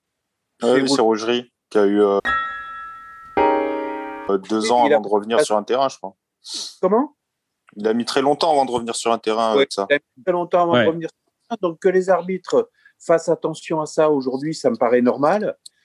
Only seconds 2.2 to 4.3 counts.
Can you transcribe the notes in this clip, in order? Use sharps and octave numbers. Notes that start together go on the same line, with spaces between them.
E6 G#6 A#6
C#4 D#4 G4 G#4 A#4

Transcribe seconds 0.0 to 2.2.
Oui, c'est Rogerie, qui a eu